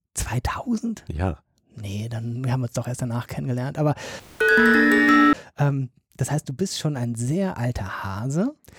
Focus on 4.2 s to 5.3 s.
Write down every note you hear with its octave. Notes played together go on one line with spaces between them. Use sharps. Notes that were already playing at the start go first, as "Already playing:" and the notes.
A4 F#6
G#6
A#3 A6
A#6
D4 A6
G#4 A#6
D4 E6